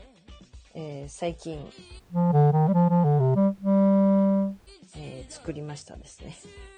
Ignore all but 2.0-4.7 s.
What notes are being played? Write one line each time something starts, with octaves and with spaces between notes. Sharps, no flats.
F3
D3
D#3
G3
F3
F3
D3
C3
G3
G3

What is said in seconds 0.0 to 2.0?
えー最近、